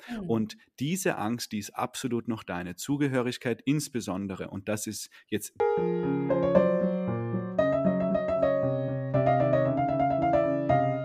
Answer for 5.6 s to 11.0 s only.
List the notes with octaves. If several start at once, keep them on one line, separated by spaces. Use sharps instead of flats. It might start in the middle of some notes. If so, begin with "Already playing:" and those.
Already playing: G#4 A#4
F3
C#3
F3 C5
C#5
F#3 C5 D5
F#3
A#2
F#3
C#3 D#5
E5
F#3 D#5
E5
F#3 D#5
E5
C#3
C#5 D#5
C3
C3
C3 D5 E5
D#5 F5
D#3 D5 E5
C#5 D#5
C#3 E5
F5
C#3 E5
F5
E5
E3 F5
D5 E5
C#3
C3 D#5 F5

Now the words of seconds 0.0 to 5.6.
Mhm. Und diese Angst, die ist absolut noch da, eine Zugehörigkeit insbesondere, und das ist jetzt